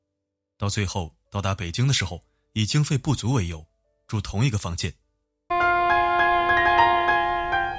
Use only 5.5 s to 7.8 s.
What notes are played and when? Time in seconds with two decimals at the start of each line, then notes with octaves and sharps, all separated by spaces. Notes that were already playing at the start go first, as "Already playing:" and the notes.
Already playing: F4
5.60 F5 F6
5.90 G#5 G#6
6.19 G#5 G#6
6.49 G#6
6.57 A#6
6.65 G#5 G#6
6.78 A#5 A#6
7.08 G#5 G#6
7.52 G5 G6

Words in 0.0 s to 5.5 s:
到最后到达北京的时候，以经费不足为由住同一个房间，